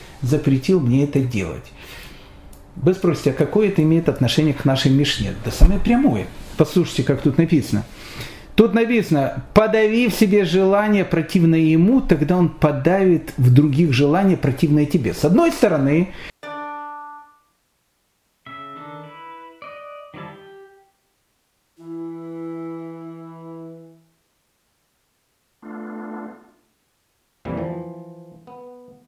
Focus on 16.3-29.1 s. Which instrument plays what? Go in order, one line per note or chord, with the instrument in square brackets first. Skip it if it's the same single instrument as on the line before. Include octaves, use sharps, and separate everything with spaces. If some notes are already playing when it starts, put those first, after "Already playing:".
[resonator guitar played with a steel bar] D4 D5
[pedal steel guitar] C#3 E5
D#3 D4 A4
E4 B4
D5 D#5 F#6
D#3 F3 G3 E4 A5
G4
[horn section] E3 [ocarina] E4
[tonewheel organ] A3 B3 D4 F4
[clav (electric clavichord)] F2 A#2 E3 G3
E3 F3
B3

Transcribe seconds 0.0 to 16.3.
запретил мне это делать. Вы спросите, а какое это имеет отношение к нашей Мишне? Да самое прямое. Послушайте, как тут написано– Тут написано, подави в себе желание противное ему, тогда он подавит в других желания противное тебе. С одной стороны,